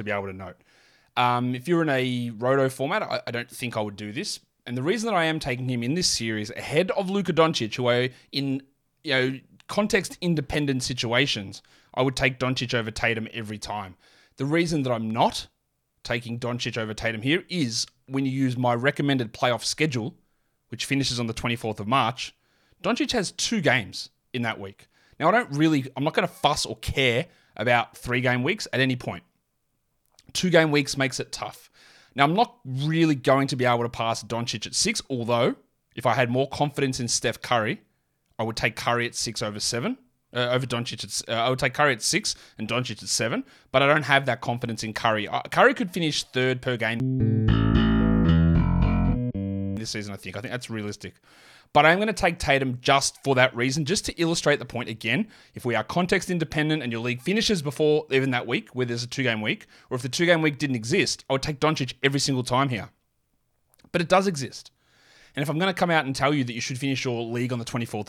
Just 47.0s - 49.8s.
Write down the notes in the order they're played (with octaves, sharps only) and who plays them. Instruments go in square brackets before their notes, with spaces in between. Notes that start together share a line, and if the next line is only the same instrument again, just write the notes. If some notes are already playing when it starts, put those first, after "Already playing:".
Already playing: [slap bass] C3
A2
A1
A1
E3
E2
F1
F1
B2
G2